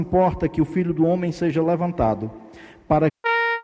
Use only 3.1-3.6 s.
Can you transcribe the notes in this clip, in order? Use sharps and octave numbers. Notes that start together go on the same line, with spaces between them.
A#4